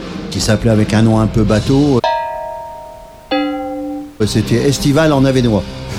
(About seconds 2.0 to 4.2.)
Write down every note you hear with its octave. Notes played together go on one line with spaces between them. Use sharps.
D#5 E5 F#5 A#5 B5
D4 C5 G5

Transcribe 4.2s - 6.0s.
euh, C'était Estival en Avenois.